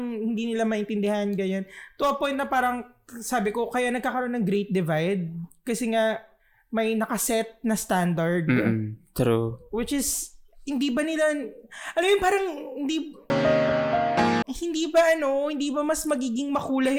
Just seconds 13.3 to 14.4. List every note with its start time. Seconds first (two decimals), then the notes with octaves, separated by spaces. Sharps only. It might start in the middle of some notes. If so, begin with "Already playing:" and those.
Already playing: C3 D#3 A#3 C#4 C#5
13.45 D#5
13.69 D#5
13.93 F5
14.17 G#2 F3 A#3 G#5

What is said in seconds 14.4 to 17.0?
hindi ba ano, hindi ba mas magiging makulay